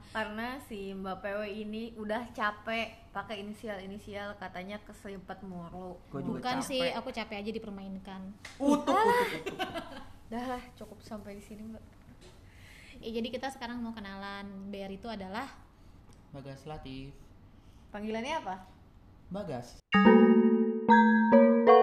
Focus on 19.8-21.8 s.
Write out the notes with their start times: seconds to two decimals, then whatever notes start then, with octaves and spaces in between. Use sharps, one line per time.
19.92 G3 D#6 G#6 A#6 C#7 F7
20.05 A3 A#3 F#4 A4
20.89 A3 A#5 G6 G#6
21.32 A#3 A#4 C#5
21.67 A4 B4 F5 F#5 C#6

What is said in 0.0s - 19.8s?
karena si Mbak PW ini udah capek pakai inisial-inisial katanya keselimpet mulu Bukan capek. sih, aku capek aja dipermainkan. Utuk. dah lah cukup sampai di sini Mbak Ya, jadi kita sekarang mau kenalan. BR itu adalah Bagas Latif. panggilannya apa Bagas.